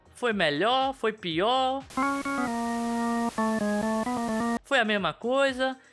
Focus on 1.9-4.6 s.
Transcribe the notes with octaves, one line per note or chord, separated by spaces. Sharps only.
C4
C#4
C#4
B3
A#3
A3
G#3
A3
B3
A#3
A3
A#3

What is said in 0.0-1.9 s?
foi melhor? Foi pior?